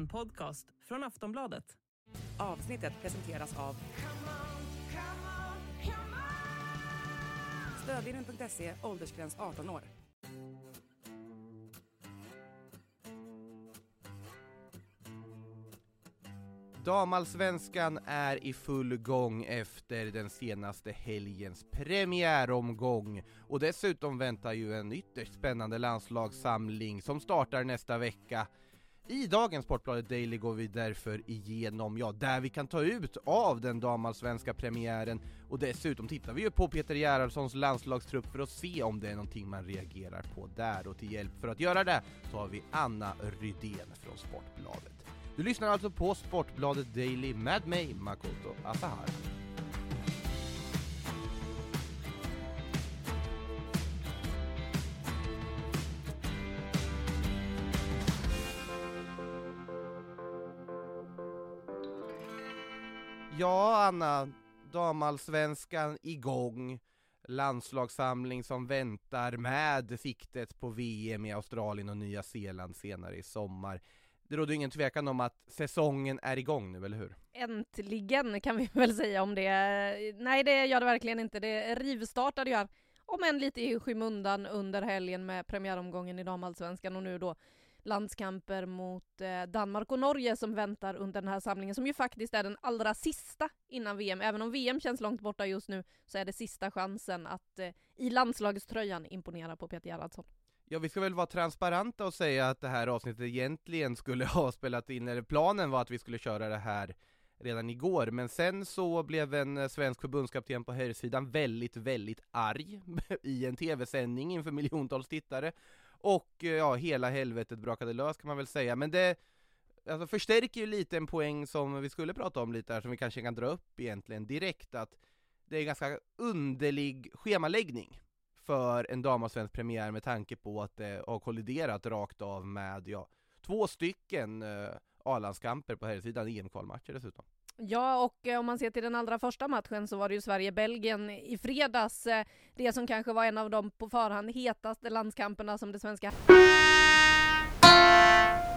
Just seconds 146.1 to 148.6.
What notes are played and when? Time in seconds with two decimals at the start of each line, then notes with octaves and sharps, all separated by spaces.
146.29 D#4 F#4
147.63 A3 F4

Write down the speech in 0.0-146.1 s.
En podcast från Aftonbladet. Avsnittet presenteras av Stödlinjen.se, åldersgräns 18 år. Damallsvenskan är i full gång efter den senaste helgens premiäromgång och dessutom väntar ju en ytterst spännande landslagssamling som startar nästa vecka. I dagens Sportbladet Daily går vi därför igenom, ja, där vi kan ta ut av den damallsvenska premiären och dessutom tittar vi ju på Peter Gerhardssons landslagstrupp för att se om det är någonting man reagerar på där och till hjälp för att göra det så har vi Anna Rydén från Sportbladet. Du lyssnar alltså på Sportbladet Daily med mig, Makoto Asahara. Ja, Anna, damallsvenskan igång, landslagssamling som väntar med siktet på VM i Australien och Nya Zeeland senare i sommar. Det råder ingen tvekan om att säsongen är igång nu, eller hur? Äntligen kan vi väl säga om det. Nej, det gör det verkligen inte. Det rivstartade ju här, om än lite i skymundan under helgen med premiäromgången i damallsvenskan och nu då landskamper mot eh, Danmark och Norge som väntar under den här samlingen som ju faktiskt är den allra sista innan VM. Även om VM känns långt borta just nu så är det sista chansen att eh, i landslagströjan imponera på Peter Gerhardsson. Ja, vi ska väl vara transparenta och säga att det här avsnittet egentligen skulle ha spelat in, eller planen var att vi skulle köra det här redan igår, men sen så blev en eh, svensk förbundskapten på herrsidan väldigt, väldigt arg i en tv-sändning inför miljontals tittare och eh, ja, hela helvetet brakade lös kan man väl säga, men det alltså, förstärker ju lite en poäng som vi skulle prata om lite här, som vi kanske kan dra upp egentligen direkt, att det är ganska underlig schemaläggning för en damallsvensk premiär med tanke på att det har kolliderat rakt av med, ja, två stycken eh, A-landskamper på här sidan EM-kvalmatcher dessutom. Ja, och eh, om man ser till den allra första matchen så var det ju Sverige-Belgien i fredags. Eh, det som kanske var en av de på förhand hetaste landskamperna som det svenska